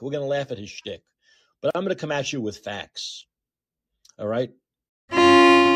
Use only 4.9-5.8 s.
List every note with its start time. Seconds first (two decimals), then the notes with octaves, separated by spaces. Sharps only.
5.13 C#4 F4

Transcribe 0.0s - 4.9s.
We're going to laugh at his shtick. But I'm going to come at you with facts. All right?